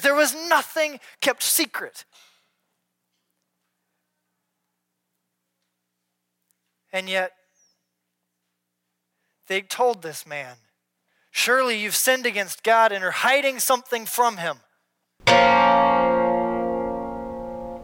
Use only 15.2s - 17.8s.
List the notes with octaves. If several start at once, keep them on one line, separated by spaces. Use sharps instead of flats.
F3 A#3 C#4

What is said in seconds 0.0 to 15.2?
there was nothing kept secret. And yet, they told this man, Surely you've sinned against God and are hiding something from him.